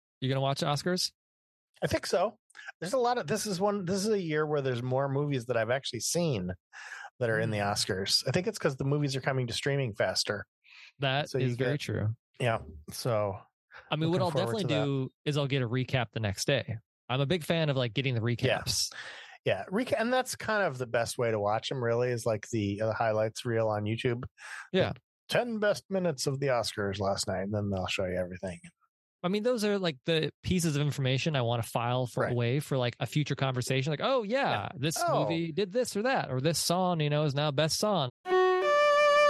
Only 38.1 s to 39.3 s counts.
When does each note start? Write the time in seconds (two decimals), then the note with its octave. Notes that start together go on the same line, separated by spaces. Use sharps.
38.27 F#4
38.65 D5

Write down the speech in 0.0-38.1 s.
you gonna watch Oscars? I think so. There's a lot of this is one this is a year where there's more movies that I've actually seen that are in the mm. Oscars. I think it's because the movies are coming to streaming faster. That is So you very true. Yeah. So I mean, what I'll definitely do is I'll get a recap the next day. I'm a big fan of like getting the recaps. yeah, reca- and that's kind of the best way to watch them. Really, is like the, uh, highlights reel on YouTube. Yeah. ten best minutes of the Oscars last night, and then they'll show you everything. I mean, those are like the pieces of information I want to file for Right. away for like a future conversation. Like, oh yeah, this Oh. movie did this or that, or this song, you know, is now best song.